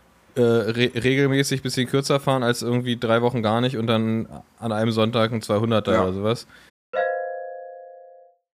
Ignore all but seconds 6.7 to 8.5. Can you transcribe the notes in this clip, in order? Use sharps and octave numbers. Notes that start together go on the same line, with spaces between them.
B4 C5 D#5 F5 G#6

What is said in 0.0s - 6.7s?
äh, re regelmäßig bisschen kürzer fahren als irgendwie drei Wochen gar nicht und dann an einem Sonntag ein 200er ja. oder sowas.